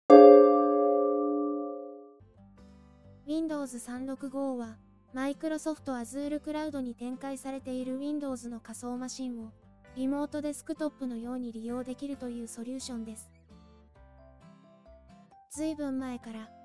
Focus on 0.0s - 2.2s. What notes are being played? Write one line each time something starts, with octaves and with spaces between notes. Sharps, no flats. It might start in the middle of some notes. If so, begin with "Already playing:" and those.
D4 G#4 C5 C#5 F5 D6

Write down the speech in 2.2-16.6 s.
Windows 365は、マイクロソフト Azure クラウドに展開されている Windows の仮想マシンを、リモートデスクトップのように利用できるというソリューションです。随分前から